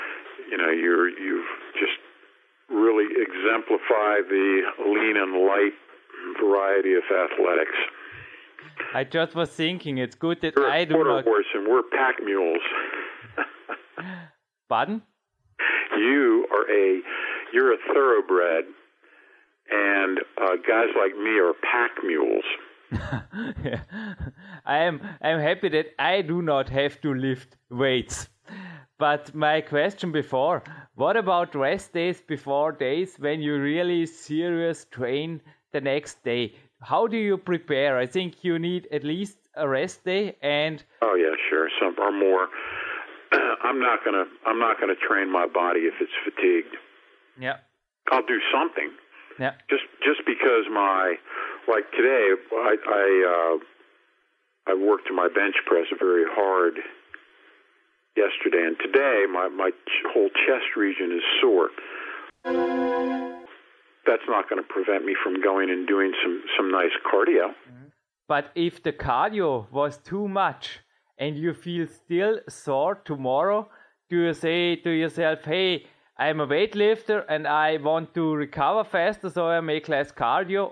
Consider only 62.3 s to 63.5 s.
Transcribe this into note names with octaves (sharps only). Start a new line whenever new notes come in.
C4 F4 B4 G#6